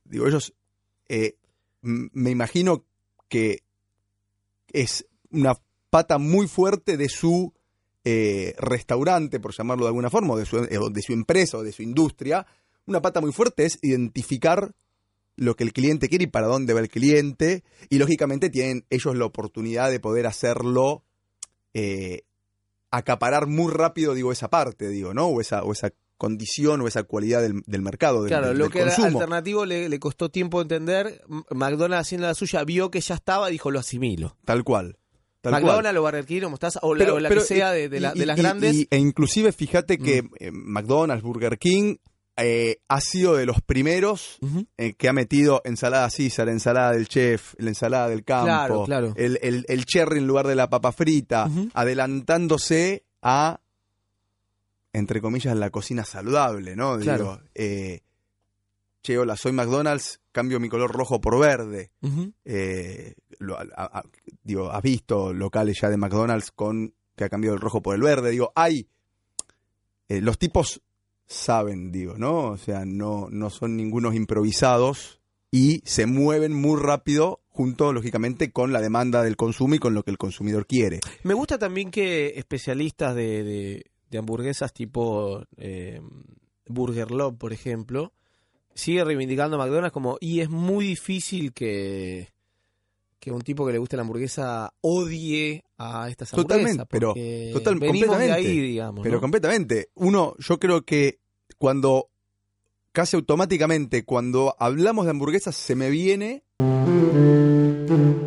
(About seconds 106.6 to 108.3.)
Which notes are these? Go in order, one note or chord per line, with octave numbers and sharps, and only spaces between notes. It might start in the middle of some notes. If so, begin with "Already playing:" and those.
Already playing: C3
F3
E3
D3
E3
D3